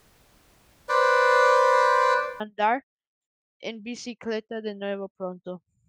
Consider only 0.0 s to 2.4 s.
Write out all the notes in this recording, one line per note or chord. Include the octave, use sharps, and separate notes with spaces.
B4 C5 D5